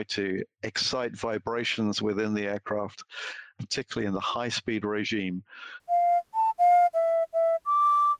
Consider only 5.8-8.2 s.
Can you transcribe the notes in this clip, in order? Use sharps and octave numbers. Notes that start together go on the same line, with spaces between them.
F5
A5
F5
E5
E5
D6